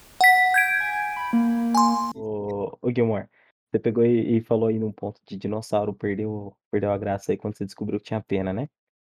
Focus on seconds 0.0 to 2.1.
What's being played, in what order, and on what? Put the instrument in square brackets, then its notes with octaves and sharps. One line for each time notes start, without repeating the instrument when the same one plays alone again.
[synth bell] F#5 B6
G6 G#6 D7
[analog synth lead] G#5
B5
A#3
[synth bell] G#5 C6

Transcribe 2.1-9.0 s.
Ô, ô Gilmore, você pegou e, e falou aí num ponto de dinossauro, perdeu, perdeu a graça aí quando você descobriu que tinha pena, né?